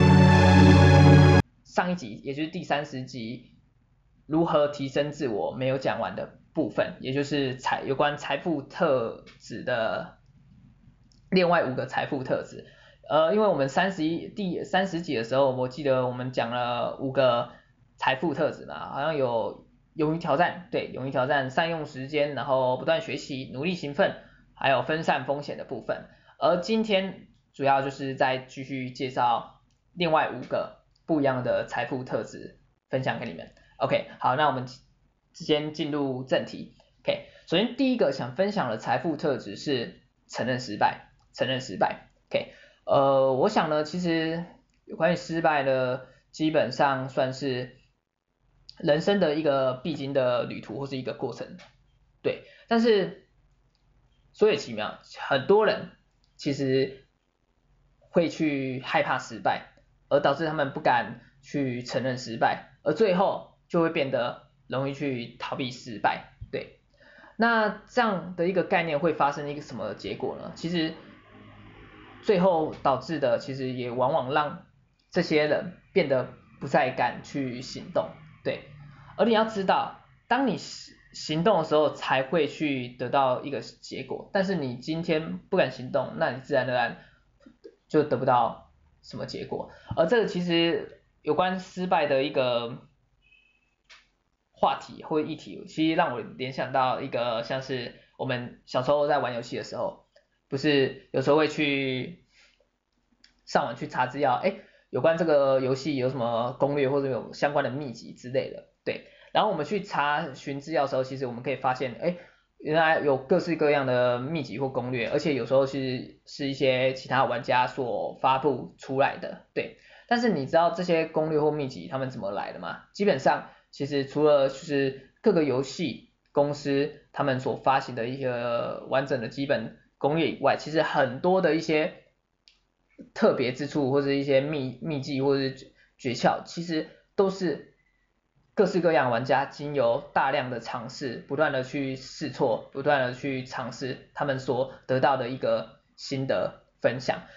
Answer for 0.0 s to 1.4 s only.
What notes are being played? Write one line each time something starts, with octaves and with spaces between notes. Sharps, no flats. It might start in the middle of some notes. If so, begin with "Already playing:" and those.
Already playing: F#2 D3 F#3 A5
G#5
F#2 D3 F#3 G#5